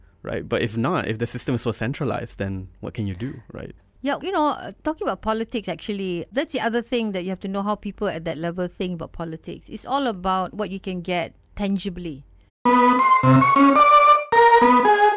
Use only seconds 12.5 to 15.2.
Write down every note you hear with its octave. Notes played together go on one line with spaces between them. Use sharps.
B3
C6
C3
C#6
C#4
D5
A#4
B3
G#4